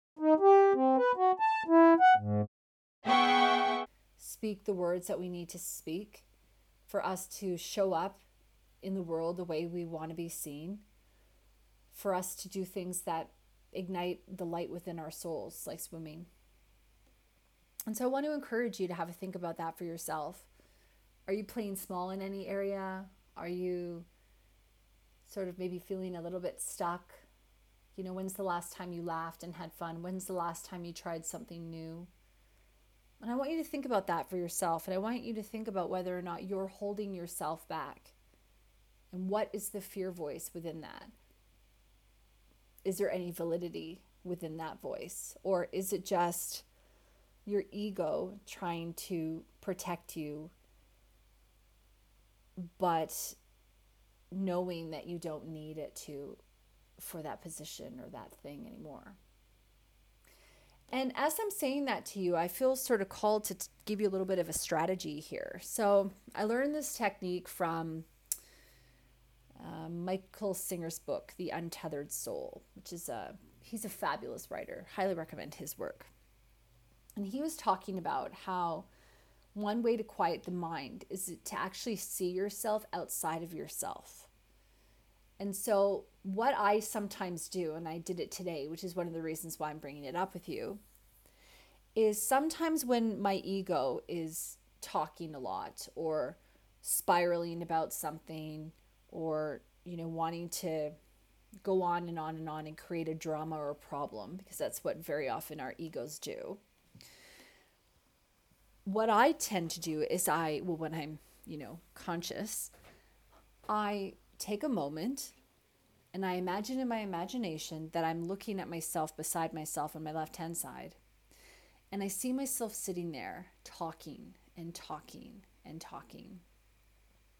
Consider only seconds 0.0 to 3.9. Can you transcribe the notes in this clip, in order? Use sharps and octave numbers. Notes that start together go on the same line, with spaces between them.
D#4
G4
C4
B4
F#4
A5
E4
F#5
G#2
B3 G#4 E5 F#5 G5 C#6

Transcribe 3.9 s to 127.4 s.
speak the words that we need to speak, for us to show up in the world the way we want to be seen, for us to do things that ignite the light within our souls, like swimming. And so I want to encourage you to have a think about that for yourself. Are you playing small in any area? Are you sort of maybe feeling a little bit stuck? You know, when's the last time you laughed and had fun? When's the last time you tried something new? And I want you to think about that for yourself. And I want you to think about whether or not you're holding yourself back. And what is the fear voice within that? Is there any validity within that voice? Or is it just your ego trying to protect you, but knowing that you don't need it to for that position or that thing anymore? And as I'm saying that to you, I feel sort of called to t- give you a little bit of a strategy here. So I learned this technique from uh, Michael Singer's book, The Untethered Soul, which is a he's a fabulous writer. Highly recommend his work. And he was talking about how one way to quiet the mind is to actually see yourself outside of yourself. And so, what I sometimes do, and I did it today, which is one of the reasons why I'm bringing it up with you, is sometimes when my ego is talking a lot or spiraling about something or, you know, wanting to go on and on and on and create a drama or a problem, because that's what very often our egos do what I tend to do is I, well, when I'm, you know, conscious, I take a moment and I imagine in my imagination that I'm looking at myself beside myself on my left hand side. And I see myself sitting there talking and talking and talking.